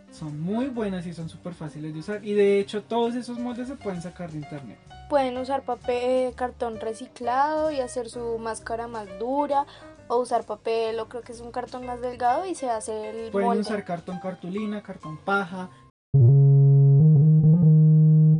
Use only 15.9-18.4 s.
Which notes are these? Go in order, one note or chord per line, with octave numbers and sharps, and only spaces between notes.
C#3
A#2
C#3
D#3
C#3
D#3
D#3
F3
D#3